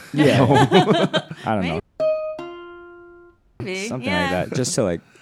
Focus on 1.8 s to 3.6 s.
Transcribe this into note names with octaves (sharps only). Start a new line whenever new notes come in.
D#5
F4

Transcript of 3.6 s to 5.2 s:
Maybe, Something yeah. like that. Just to like